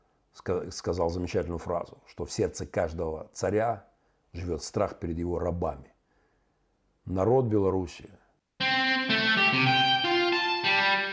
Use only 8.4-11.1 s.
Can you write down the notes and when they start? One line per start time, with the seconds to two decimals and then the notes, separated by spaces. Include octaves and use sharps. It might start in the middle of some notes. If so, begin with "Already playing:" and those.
8.61 C4
9.09 A3
9.37 G4
9.53 C3
9.67 G5
10.04 F4
10.33 A5
10.64 G3